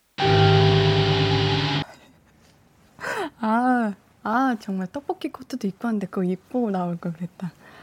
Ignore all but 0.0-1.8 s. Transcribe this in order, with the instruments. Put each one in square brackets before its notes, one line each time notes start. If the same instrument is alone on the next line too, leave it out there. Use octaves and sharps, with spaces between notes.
[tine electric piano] G#1 G4 G5 [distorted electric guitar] D2 C#3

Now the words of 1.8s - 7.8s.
아, 아, 정말 떡볶이 코트도 입고 왔는데 그거 입고 나올 걸 그랬다.